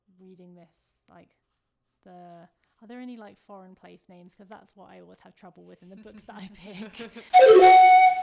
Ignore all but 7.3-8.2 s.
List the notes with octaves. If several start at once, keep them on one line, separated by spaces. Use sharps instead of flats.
F#5
C5
A4
F#4
F#5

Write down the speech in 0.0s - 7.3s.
reading this. Like the are there any like foreign place names? Because that's what I always have trouble with in the books that I pick.